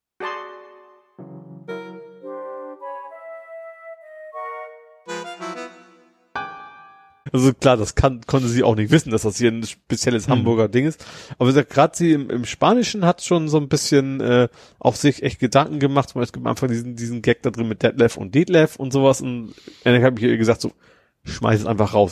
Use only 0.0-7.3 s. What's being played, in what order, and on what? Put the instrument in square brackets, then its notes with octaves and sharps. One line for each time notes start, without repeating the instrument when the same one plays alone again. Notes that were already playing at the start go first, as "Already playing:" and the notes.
[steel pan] F#4 G#4 D5 A5 C6
[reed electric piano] C#3 E3 F#3
[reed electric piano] F#3 E4 [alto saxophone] A#4
[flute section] D4 G4 C5
C#5 G#5 B5
E5
D#5
A#4 D#5 F#5 C#6
[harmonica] F3 G#3 B4
F5
F3 F#3 E4
B3 E4
[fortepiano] G5 G#5 D6 F#6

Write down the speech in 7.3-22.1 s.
Also klar, das kann, konnte sie auch nicht wissen, dass das hier ein spezielles Mhm. Hamburger Ding ist. Aber gerade sie im, im Spanischen hat schon so ein bisschen äh, auf sich echt Gedanken gemacht. Zum Beispiel am Anfang diesen, diesen Gag da drin mit Detlef und Detlef und sowas. Und dann habe ich ihr gesagt, so, schmeiß es einfach raus.